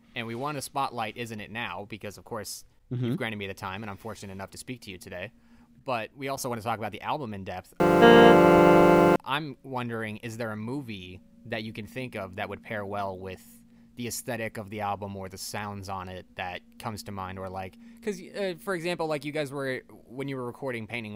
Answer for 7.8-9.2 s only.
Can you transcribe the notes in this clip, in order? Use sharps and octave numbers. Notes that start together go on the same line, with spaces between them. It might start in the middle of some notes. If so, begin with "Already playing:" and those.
Already playing: G2 D3 F3
A#3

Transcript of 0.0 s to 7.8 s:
and we want to spotlight "Isn't It Now" because of course you've granted me the time, and I'm fortunate enough to speak to you today. but we also want to talk about the album in depth.